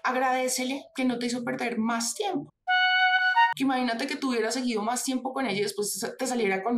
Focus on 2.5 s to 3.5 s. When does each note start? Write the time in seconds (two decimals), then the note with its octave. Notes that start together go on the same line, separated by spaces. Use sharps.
2.68 F#5
3.20 F#6
3.36 A#5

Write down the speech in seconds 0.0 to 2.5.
Agradecele que no te hizo perder más tiempo.